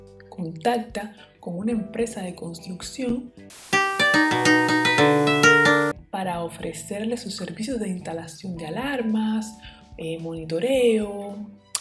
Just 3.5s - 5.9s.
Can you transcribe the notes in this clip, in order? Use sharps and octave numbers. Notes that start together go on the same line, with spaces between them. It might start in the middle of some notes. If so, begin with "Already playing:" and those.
G4
D5
D#4
B2
D#4
D#4
B4
D3
E5
A#4
D4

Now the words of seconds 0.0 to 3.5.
contacta con una empresa de construcción